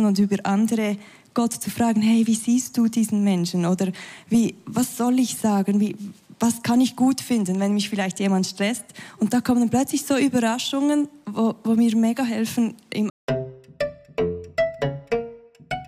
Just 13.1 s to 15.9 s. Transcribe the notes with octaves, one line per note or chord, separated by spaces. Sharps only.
C3
D5
F2
E5
C#3
A#3
F#5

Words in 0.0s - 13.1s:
und über andere Gott zu fragen, hey, wie siehst du diesen Menschen? Oder wie, was soll ich sagen? Wie, was kann ich gut finden, wenn mich vielleicht jemand stresst? Und da kommen plötzlich so Überraschungen, wo, wo mir mega helfen, im